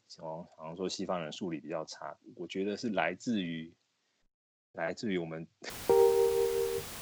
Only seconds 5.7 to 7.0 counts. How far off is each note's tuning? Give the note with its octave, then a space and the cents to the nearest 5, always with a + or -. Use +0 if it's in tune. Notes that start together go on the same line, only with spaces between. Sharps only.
G4 +0 A#4 +0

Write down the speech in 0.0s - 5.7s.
哦，好像说西方人数理比较差，我觉得是来自于来自于我们